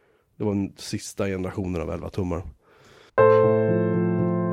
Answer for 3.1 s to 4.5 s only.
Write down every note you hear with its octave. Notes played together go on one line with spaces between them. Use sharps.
A2 A4 C5
A2
F3
F3
F3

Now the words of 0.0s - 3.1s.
Det var den sista generationen av 11 tummar.